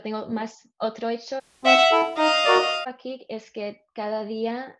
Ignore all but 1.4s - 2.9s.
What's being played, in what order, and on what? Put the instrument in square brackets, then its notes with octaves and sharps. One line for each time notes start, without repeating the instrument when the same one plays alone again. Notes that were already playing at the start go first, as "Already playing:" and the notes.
[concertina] C4 [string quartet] E5 F#5
[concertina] E4 A4
[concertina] D#4 [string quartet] D#5 F5
[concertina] F#4 A#4 D5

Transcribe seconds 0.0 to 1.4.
tengo más, otro hecho